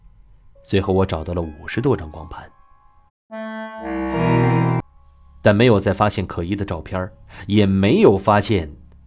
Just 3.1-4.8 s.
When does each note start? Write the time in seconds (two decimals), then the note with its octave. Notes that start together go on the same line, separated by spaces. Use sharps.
3.32 A3
3.79 C2
4.10 B2 E3 A#4
4.42 C4